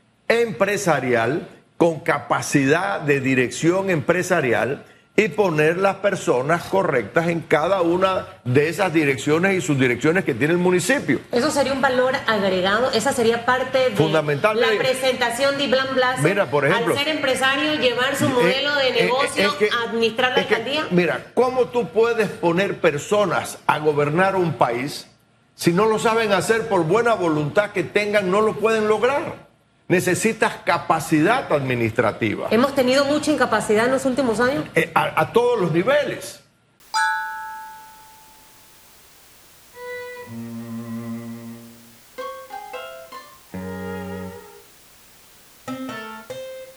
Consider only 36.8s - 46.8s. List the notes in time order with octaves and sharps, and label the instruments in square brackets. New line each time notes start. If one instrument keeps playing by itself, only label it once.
[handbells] A5 E6 F#6 G#6
[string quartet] B4
A#2
[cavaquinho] C5 C#6
G#4 G5
C5 E5 F5
D5 C6
[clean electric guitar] F#2 [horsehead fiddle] G#4 A#4
[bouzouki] C4
A3 A4 A#4
C5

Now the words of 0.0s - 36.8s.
empresarial con capacidad de dirección empresarial y poner las personas correctas en cada una de esas direcciones y subdirecciones que tiene el municipio. Eso sería un valor agregado, esa sería parte de Fundamental la de- presentación de Iblan Blas Mira, por ejemplo, al ser empresario llevar su modelo de negocio es que- a administrar la que, alcaldía. mira, ¿cómo tú puedes poner personas a gobernar un país si no lo saben hacer por buena voluntad que tengan, no lo pueden lograr? Necesitas capacidad administrativa Hemos tenido mucha incapacidad en los últimos años. eh, a, a todos los niveles.